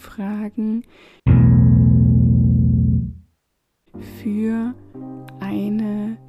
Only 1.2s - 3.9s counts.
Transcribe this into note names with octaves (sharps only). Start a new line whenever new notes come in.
B1 E2 A2